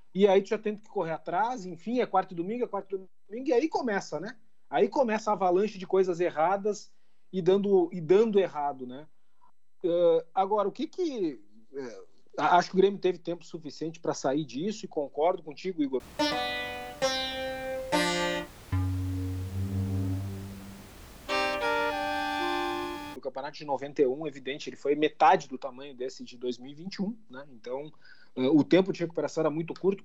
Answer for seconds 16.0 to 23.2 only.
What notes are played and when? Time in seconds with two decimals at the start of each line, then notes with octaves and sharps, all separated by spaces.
16.19 D4
16.32 B3
17.02 C4
17.92 F3 D4
18.72 F#2
19.38 G2
21.28 C4 D#4 G4 D5
21.61 D4 A#4 G#5
21.92 G5
22.39 F4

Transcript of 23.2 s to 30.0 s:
O campeonato de 91, evidente, ele foi metade do tamanho desse de 2021, né? Então, uh, o tempo de recuperação era muito curto.